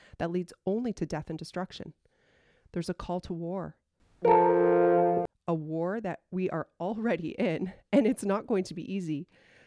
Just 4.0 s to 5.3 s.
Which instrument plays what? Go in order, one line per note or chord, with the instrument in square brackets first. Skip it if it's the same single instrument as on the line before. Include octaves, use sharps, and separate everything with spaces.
[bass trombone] F3 [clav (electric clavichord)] A4 A#4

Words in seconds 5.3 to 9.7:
a war that we are already in, and it's not going to be easy,